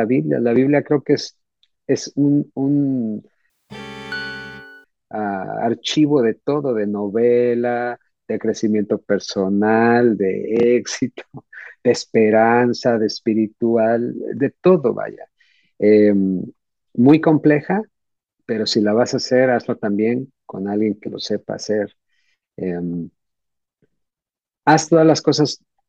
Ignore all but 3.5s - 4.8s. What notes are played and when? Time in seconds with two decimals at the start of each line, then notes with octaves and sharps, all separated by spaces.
3.71 C2 G#3 C#4 G4 A4
4.12 F#6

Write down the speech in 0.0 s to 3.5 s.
Biblia. La Biblia creo que es, es un,